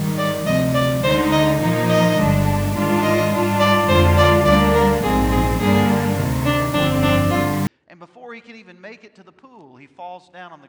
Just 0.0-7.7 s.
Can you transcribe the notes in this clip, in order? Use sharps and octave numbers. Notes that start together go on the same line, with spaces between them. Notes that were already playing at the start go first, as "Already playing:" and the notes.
Already playing: G#2 D#3 G3
D5
D2 C3 F3 D#5
D5
D2 D3 G#3 D#4 C5
D#5
A#2 F3 A#3 D#4
D#5
G1 G2 D3 G#3 D4
G#2 D#3 G#3 D4 F4
D#5
G#2 G3 D4 F4
D5
F2 D3 G#3 D4 F4 C5
D5
D2 D3 G3 A#3 D4 D5
A#4
A#1 G#2 F3 C4 G#4
G#4
G2 D3 G3 A#3 D4 G#4
D2 C3 D#3
D4
G1 F2 D3 F3 C4 D4
D4
G2 D3 G3 F4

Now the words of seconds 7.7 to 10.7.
And before he can even make it to the pool, he falls down on the